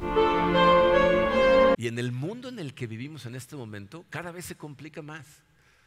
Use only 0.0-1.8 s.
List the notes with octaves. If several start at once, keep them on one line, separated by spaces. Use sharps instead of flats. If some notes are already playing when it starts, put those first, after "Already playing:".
Already playing: F3 A3 D4
A4
C5
C#5
G3 A#3 C#4 C5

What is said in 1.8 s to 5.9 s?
Y en el mundo en el que vivimos en este momento, cada vez se complica más.